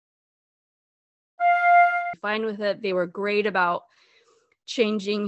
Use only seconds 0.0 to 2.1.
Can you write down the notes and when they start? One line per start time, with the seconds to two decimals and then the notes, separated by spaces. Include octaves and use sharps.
1.40 F5